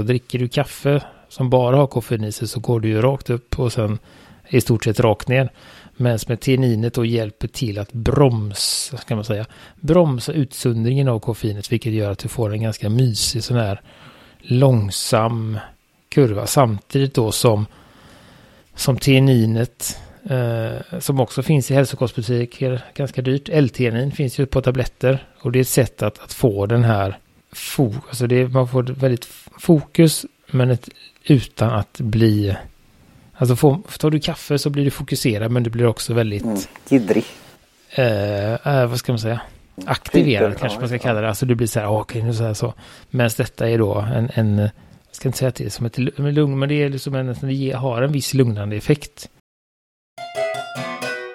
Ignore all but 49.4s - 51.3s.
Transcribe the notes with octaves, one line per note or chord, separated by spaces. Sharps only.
F5
G#4 E5 F#5
F5
F3 A3 B3 D4
F#4 B4 D#5 G5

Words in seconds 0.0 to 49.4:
Dricker du kaffe som bara har koffein i sig så går du ju rakt upp och sen i stort sett rakt ner. Medan med teninet då hjälper till att bromsa, kan man säga, bromsa utsöndringen av koffeinet, vilket gör att du får en ganska mysig sån här långsam kurva. Samtidigt då som, som teninet, eh, som också finns i hälsokostbutiker, ganska dyrt. L-tenin finns ju på tabletter och det är ett sätt att, att få den här fokus, alltså det, man får väldigt fokus men ett, utan att bli Alltså får, tar du kaffe så blir du fokuserad men du blir också väldigt... Mm, jiddrig. Eh, eh, vad ska man säga? Aktiverad Hyper, kanske man ska kalla det. Alltså du blir så här, okej okay, nu så här så. Medan detta är då en, en, jag ska inte säga att det är som ett lugn, men det är liksom en, det har en viss lugnande effekt.